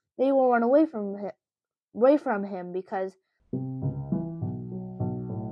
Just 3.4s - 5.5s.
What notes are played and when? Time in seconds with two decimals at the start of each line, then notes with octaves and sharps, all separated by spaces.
3.53 C3
3.82 C#2
4.12 E3
4.41 B1
4.71 F#3
5.00 B1
5.29 A2